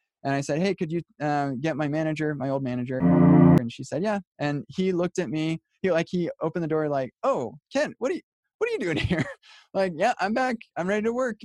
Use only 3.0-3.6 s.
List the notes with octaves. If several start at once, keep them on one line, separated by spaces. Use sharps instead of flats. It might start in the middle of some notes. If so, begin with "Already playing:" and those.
Already playing: F2 D3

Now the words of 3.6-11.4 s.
And she said yeah. And he looked at me he like he opened the door like oh ken what are you what are you doing here? Like yeah i'm back. I'm ready to work.